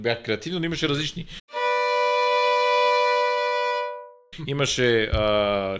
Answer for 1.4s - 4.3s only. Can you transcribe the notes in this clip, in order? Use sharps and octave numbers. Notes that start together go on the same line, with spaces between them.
B4 D5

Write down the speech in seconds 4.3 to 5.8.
Имаше а,